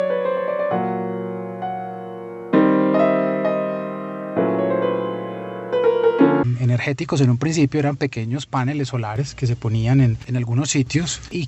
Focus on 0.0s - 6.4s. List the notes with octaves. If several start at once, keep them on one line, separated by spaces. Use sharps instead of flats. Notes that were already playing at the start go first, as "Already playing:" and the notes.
Already playing: F#3 C#5 D5
B4
C5
C#5
D5
D5
A#2 F#3 A#3 F#5
F#5
D#3 G3 C4 D#4
D#5
E5
D#5
A#2 F#3 A3 C#4 E4 B4
C#5
C5
B4
B4
A#4
A#4
D3 F3 A#3 C#4